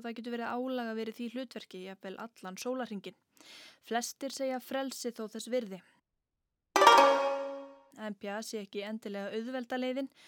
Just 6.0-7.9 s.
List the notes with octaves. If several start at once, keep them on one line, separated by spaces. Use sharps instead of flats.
G4
D5
A#4
G4
C#4